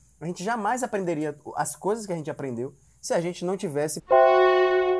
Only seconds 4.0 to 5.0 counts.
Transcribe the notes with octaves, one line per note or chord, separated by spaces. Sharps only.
F#4 C5 E5 G5 C6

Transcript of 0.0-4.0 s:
A gente jamais aprenderia as coisas que a gente aprendeu se a gente não tivesse